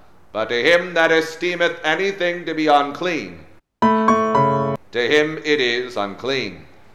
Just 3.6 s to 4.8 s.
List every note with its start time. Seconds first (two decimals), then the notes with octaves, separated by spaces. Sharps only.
3.82 A3 B5
4.08 A3 C#6
4.34 C#3 B5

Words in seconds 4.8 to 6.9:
to him it is unclean.